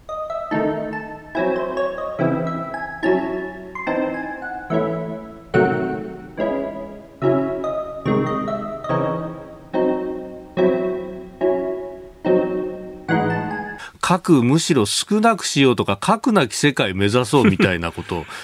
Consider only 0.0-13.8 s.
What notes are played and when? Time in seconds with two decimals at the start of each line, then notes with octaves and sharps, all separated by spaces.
0.09 D#5
0.30 E5
0.51 D#3 A3 D#4 A5
0.93 A5
1.35 F#3 C4 E4 G#5
1.56 C5
1.77 C#5
1.98 D#5
2.19 C#3 E3 C4 E4 E5
2.47 E5
2.74 G#5
3.03 F#3 C#4 E4 A5
3.75 C6
3.87 E3 C4 D#4 A5
4.14 G#5
4.42 F#5
4.70 E3 A3 C#4 E4 E5
5.54 C3 D#3 F#3 A3 F#5
6.37 E3 G#3 C#4 E4
7.22 C#3 F#3 C#4 E4 E5
7.64 D#5
8.05 C3 D#3 G#3 C#5
8.26 D#5
8.48 E5
8.84 D#5
8.89 C#3 E3 C4 D#4 C#5
9.73 F#3 C4 D#4
10.57 F#3 C4 E4
11.41 F#3 C#4 E4
12.25 F#3 C4 D#4
13.08 A2 E3 G#3 D#4 F#5
13.30 A5
13.51 G#5